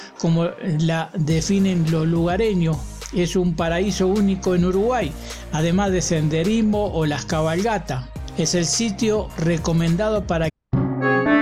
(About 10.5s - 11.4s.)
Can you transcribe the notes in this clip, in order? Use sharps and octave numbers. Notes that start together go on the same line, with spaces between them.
C3 F#3 C#4
C4 G#4 C#5
A3 D4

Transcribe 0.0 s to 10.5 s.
como la definen los lugareños es un paraíso único en Uruguay, además de senderismo o las cabalgatas es el sitio recomendado para